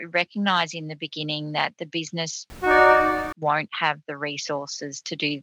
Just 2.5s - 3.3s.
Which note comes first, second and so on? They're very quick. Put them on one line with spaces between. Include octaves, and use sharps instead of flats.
F#4 D#4 D5